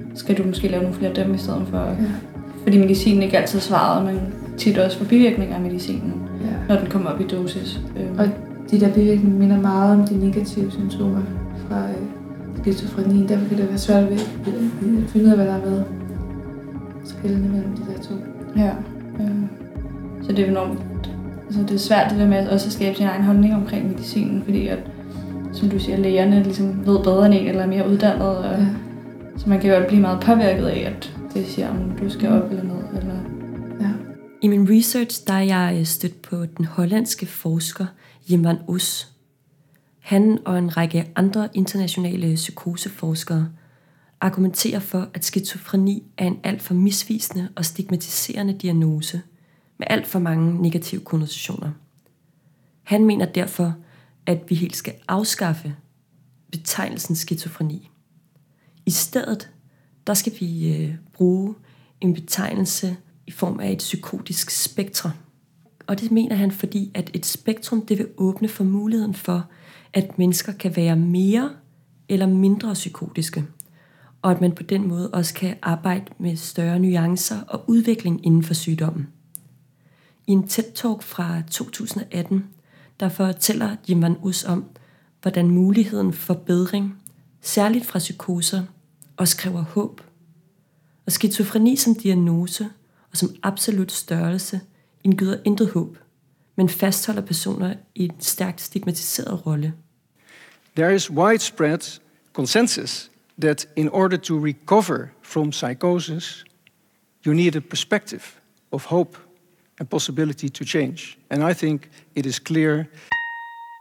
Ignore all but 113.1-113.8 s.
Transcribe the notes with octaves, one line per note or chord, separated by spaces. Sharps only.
A#5